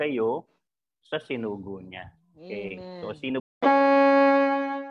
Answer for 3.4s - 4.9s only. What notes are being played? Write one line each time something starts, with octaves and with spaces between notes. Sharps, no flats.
C#4